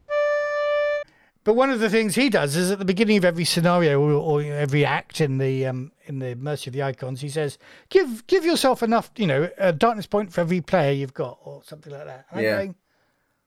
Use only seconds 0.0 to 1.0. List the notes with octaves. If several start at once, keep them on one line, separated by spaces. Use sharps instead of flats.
D5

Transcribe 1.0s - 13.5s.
But one of the things he does is at the beginning of every scenario or, or every act in the um, in the Mercy of the Icons, he says, "Give give yourself enough, you know, a darkness point for every player you've got, or something like that." And I'm Yeah. going,